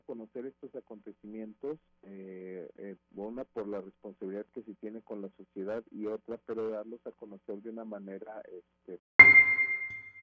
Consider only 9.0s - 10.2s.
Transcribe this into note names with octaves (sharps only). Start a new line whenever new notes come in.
C7